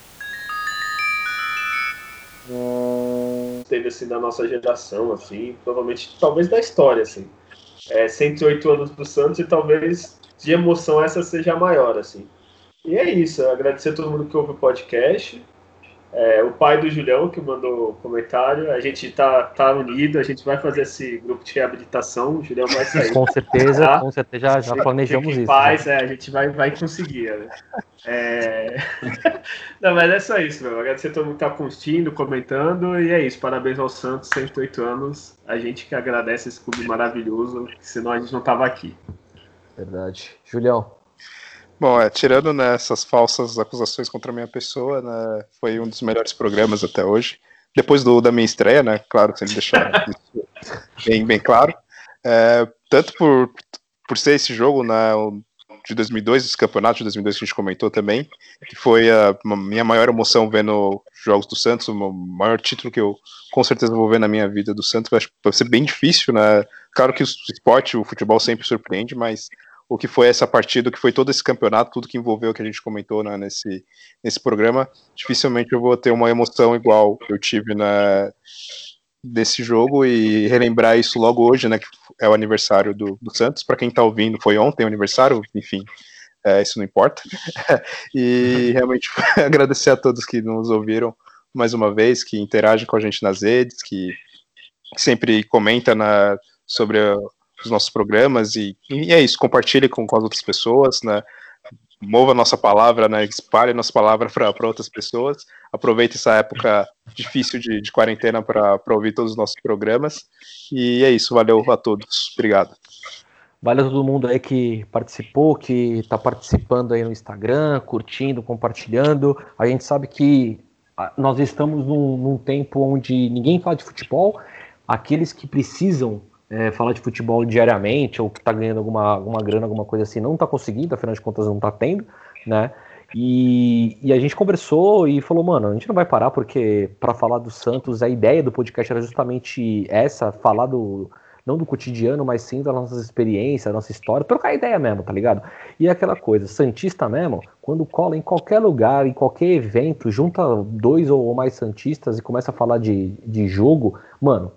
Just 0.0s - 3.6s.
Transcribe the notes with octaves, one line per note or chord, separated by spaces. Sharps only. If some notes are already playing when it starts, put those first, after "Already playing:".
G#6
A#6
D#6
A6
A#6
D7
F#6
E6
E7
C#7
B2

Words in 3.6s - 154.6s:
teve, assim, da nossa geração, assim, provavelmente, talvez da história, assim. É, 108 anos do Santos e talvez de emoção essa seja a maior, assim. E é isso, agradecer a todo mundo que ouve o podcast. É, o pai do Julião que mandou o comentário. A gente tá, tá unido, a gente vai fazer esse grupo de reabilitação. O Julião vai sair. Com certeza, Tá? com certeza já, já planejamos Fique isso. paz, né? é, a gente vai, vai conseguir. né? É... Não, mas é só isso, meu. Agradecer a todo mundo que tá curtindo, comentando. E é isso. Parabéns ao Santos, 108 anos. A gente que agradece esse clube maravilhoso, senão a gente não tava aqui. Verdade. Julião, Bom, é, tirando né, essas falsas acusações contra a minha pessoa, né, foi um dos melhores programas até hoje. Depois do, da minha estreia, né? Claro, sem deixar bem, bem claro. É, tanto por, por ser esse jogo, né, de 2002, esse campeonato de 2002 que a gente comentou também, que foi a minha maior emoção vendo jogos do Santos, o maior título que eu com certeza vou ver na minha vida do Santos. Acho que vai ser bem difícil, né? Claro que o esporte, o futebol sempre surpreende, mas o que foi essa partida, o que foi todo esse campeonato, tudo que envolveu o que a gente comentou né, nesse, nesse programa, dificilmente eu vou ter uma emoção igual eu tive na, desse jogo e relembrar isso logo hoje, né, que é o aniversário do, do Santos. Para quem está ouvindo, foi ontem o aniversário, enfim, é, isso não importa. e realmente agradecer a todos que nos ouviram mais uma vez, que interagem com a gente nas redes, que sempre comenta na, sobre os nossos programas e, e, é isso, compartilhe com, com as outras pessoas, né? Mova a nossa palavra, né? Espalhe a nossa palavra para outras pessoas. Aproveite essa época difícil de, de quarentena para ouvir todos os nossos programas. E é isso, valeu a todos. Obrigado. Valeu a todo mundo aí que participou, que está participando aí no Instagram, curtindo, compartilhando. A gente sabe que ah, nós estamos num, num tempo onde ninguém fala de futebol. Aqueles que precisam é, falar de futebol diariamente ou que está ganhando alguma, alguma grana, alguma coisa assim, não está conseguindo, afinal de contas não está tendo, né? E, e, a gente conversou e falou, mano, a gente não vai parar porque para falar do Santos, a ideia do podcast era justamente essa, falar do, não do cotidiano, mas sim das nossas experiências, da nossa história, trocar ideia mesmo, tá ligado? E aquela coisa, Santista mesmo, quando cola em qualquer lugar, em qualquer evento, junta dois ou mais Santistas e começa a falar de, de jogo, mano,